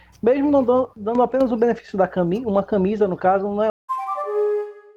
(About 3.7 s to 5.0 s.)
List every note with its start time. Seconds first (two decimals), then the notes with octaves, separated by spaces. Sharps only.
3.89 C6
3.98 G5
4.07 D6
4.16 D5
4.26 G#4